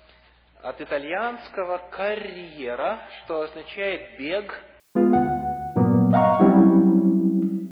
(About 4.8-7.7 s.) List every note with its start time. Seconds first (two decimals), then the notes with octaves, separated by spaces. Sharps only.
4.95 G#3 B3 F4
5.13 D2 F#5
5.76 G2 A#2 F#3 A#3 B3
6.13 D#5 F5 F#5 A#5 C#6
6.40 F#3 G3 C4 C#4 E4